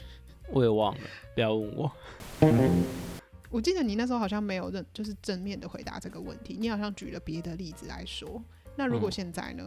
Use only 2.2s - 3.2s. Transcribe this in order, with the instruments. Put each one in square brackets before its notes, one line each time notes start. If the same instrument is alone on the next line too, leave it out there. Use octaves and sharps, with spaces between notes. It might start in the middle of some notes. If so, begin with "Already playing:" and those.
[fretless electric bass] D#3
A#2
C3
F2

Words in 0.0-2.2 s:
我也忘了，不要问我。